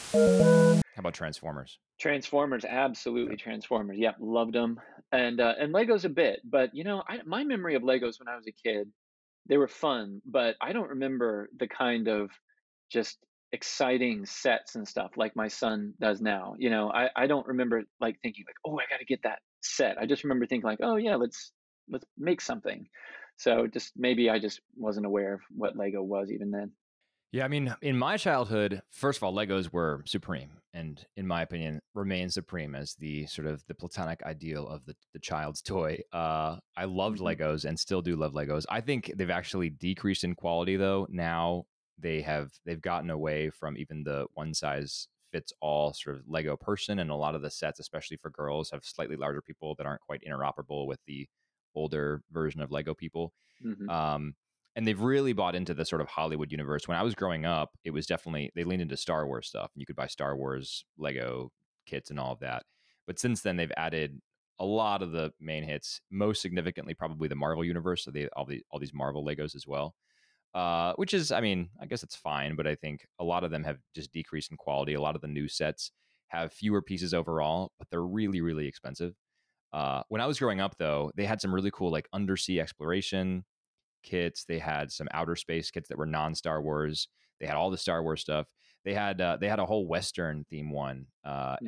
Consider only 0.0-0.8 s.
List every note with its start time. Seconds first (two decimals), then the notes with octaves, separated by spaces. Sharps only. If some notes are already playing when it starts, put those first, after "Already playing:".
0.14 G#3 A#4
0.27 F#3
0.40 E3 G#3 B4